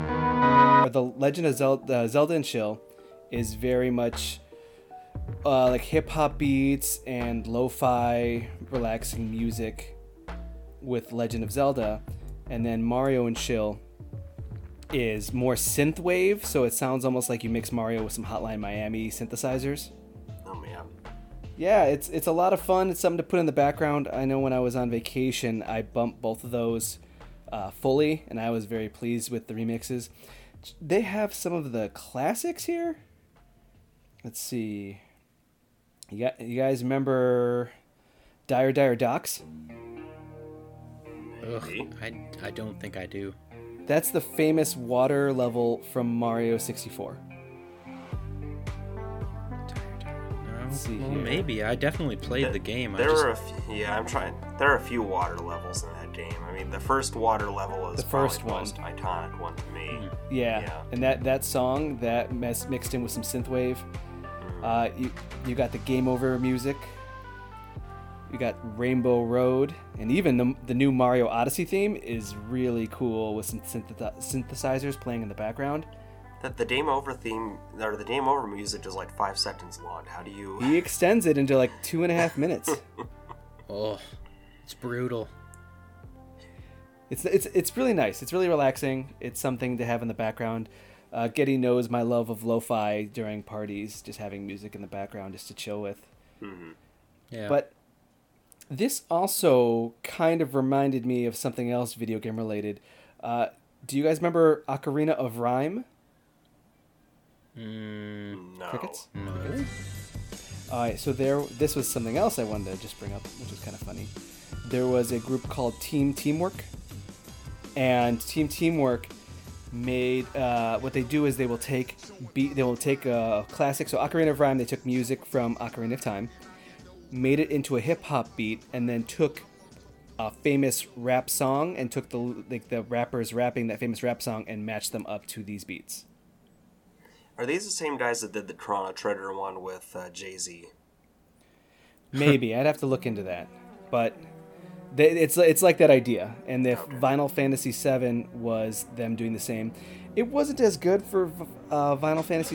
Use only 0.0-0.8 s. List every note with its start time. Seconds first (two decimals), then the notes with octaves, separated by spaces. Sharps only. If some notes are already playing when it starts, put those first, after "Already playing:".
Already playing: D#2
0.09 B3
0.42 C#3 B4 D#5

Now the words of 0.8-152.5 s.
or the Legend of Zelda, uh, Zelda and Chill is very much uh, like hip hop beats and lo-fi relaxing music with Legend of Zelda, and then Mario and Chill is more synthwave, so it sounds almost like you mix Mario with some Hotline Miami synthesizers. Oh man. Yeah, it's it's a lot of fun. It's something to put in the background. I know when I was on vacation, I bumped both of those uh, fully, and I was very pleased with the remixes. They have some of the classics here. Let's see. You got, you guys remember Dire Dire Docks? Ugh, I, I don't think I do. That's the famous water level from Mario 64. No, see well, here. maybe. I definitely played the game. I There just, are a few, yeah, I'm trying. There are a few water levels in that game. I mean, the first water level is The first one. the most iconic one to me. Yeah. Yeah. and that that song that mes- mixed in with some synthwave. Uh, you you got the game over music. You got Rainbow Road, and even the, the new Mario Odyssey theme is really cool with some syntheti- synthesizers playing in the background. That the game over theme or the game over music is like five seconds long. How do you? He extends it into like two and a half minutes. oh, it's brutal. It's it's it's really nice. It's really relaxing. It's something to have in the background. Uh, Getty knows my love of lo-fi during parties, just having music in the background just to chill with. Yeah. But this also kind of reminded me of something else video game related. Uh, do you guys remember Ocarina of Rhyme? Mm, No. Crickets? no. All right, so there. This was something else I wanted to just bring up, which was kind of funny. There was a group called Team Teamwork, and Team Teamwork made uh, what they do is they will take beat they will take a classic. So Ocarina of Rhyme, they took music from Ocarina of Time, made it into a hip hop beat, and then took a famous rap song and took the like the rappers rapping that famous rap song and matched them up to these beats. Are these the same guys that did the Toronto Treasure one with uh, Jay Z? Maybe I'd have to look into that, but they, it's it's like that idea. And if Okay. Vinyl Fantasy VII was them doing the same, it wasn't as good for uh, Vinyl Fantasy